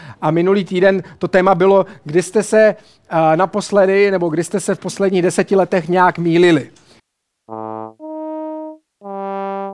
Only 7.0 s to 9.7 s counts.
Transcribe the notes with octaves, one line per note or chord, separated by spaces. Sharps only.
A2
D#4
G3